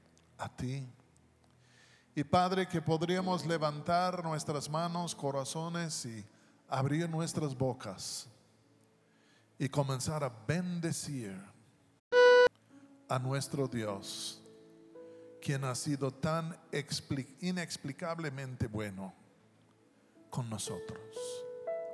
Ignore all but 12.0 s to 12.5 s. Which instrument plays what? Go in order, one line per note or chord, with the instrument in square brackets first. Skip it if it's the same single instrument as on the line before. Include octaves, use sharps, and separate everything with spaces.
[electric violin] B4